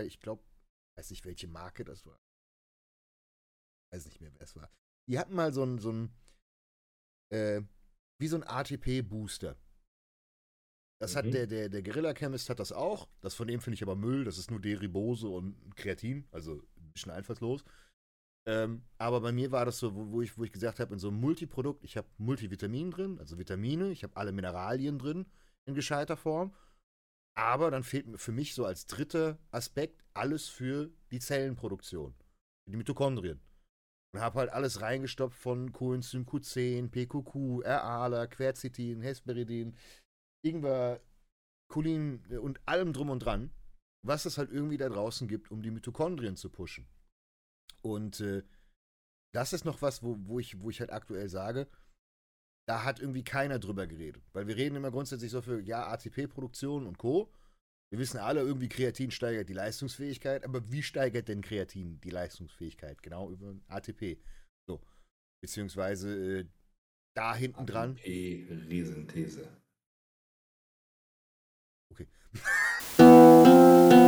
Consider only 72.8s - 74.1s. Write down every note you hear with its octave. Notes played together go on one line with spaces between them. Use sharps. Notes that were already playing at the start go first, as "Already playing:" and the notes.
E3 B3
F3 C4
B3